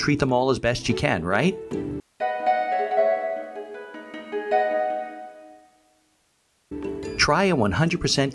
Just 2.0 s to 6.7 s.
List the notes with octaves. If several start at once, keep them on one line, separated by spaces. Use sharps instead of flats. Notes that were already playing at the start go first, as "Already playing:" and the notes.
B4 D#5 F#5
D#4
D#5 F#5
D#4
C#5 E5
G#4
F#5
B4 C#5 E5
D#4
D#4
G#4
B4
D#4
D#4
G#4
B4 D#5 F#5
D#4
D#4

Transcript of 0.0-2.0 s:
treat them all as best you can, right?